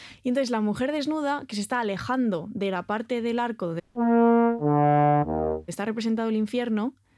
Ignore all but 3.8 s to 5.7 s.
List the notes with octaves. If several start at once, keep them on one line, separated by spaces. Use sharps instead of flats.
A#3
D3
D#2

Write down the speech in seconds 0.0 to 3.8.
Y entonces la mujer desnuda, que se está alejando de la parte del arco donde